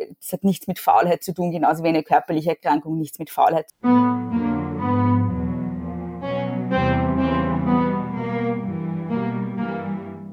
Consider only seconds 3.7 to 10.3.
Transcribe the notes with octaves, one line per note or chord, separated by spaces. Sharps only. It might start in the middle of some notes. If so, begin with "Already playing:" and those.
A2 F#3 B3
F2 D3 F#3 A#3
G#2 F3 B3
E2 B2 F#3
A#2 F3
B2 F#3 C#4
E2 C3 E3 G3 C4
E2 C#3 E3 G3 C4
B2 G3 B3
B2 G3 A#3
G2 E3 G3
B2 G3 A#3
G2 E3 G3 A#3